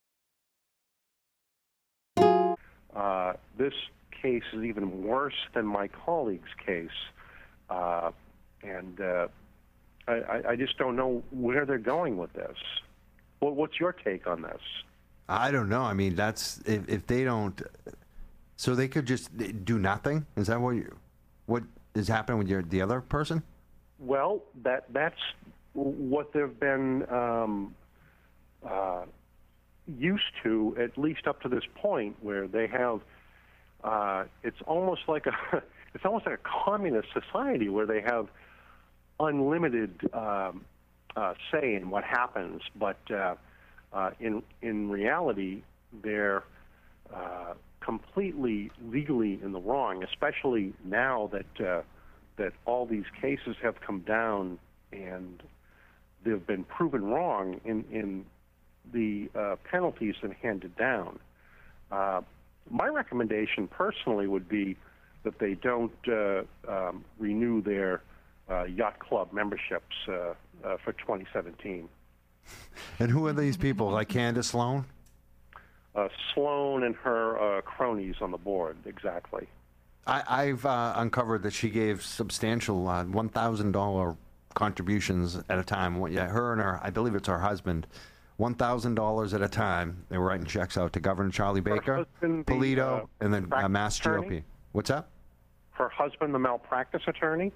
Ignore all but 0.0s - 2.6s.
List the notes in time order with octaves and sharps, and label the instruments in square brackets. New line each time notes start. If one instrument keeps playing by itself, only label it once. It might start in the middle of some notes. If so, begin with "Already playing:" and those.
[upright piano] F#3 [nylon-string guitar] F4 G#4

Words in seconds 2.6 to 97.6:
uh, this case is even worse than my colleague's case. Uh, and uh, I- I, just don't know where they're going with this. Well, what's your take on this? I don't know. I mean, that's if, if they don't, so they could just do nothing. Is that what you, what is happening with your the other person? Well, that that's what they've been um, uh, used to, at least up to this point, where they have. Uh, it's almost like a it's almost like a communist society where they have unlimited um, uh, say in what happens, but uh, in in reality, they're uh, completely legally in the wrong, especially now that uh, that all these cases have come down and they've been proven wrong in in the uh, penalties and handed down. Uh, my recommendation personally would be that they don't uh, um, renew their uh, yacht club memberships uh, uh, for 2017. And who are these people? Like Candace Sloan? Uh, Sloan and her uh, cronies on the board, exactly. I, I've uh, uncovered that she gave substantial uh, one thousand dollar contributions at a time. What- Yeah, her and her, I believe it's her husband, one thousand dollars at a time. They were writing checks out to Governor Charlie Baker, husband, the, Polito, uh, and then uh, Mass attorney? GOP. What's that? Her husband, the malpractice attorney.